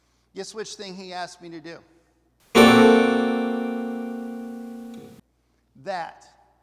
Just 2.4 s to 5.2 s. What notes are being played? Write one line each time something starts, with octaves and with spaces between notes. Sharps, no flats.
A#3 C4 F#4 A4 D5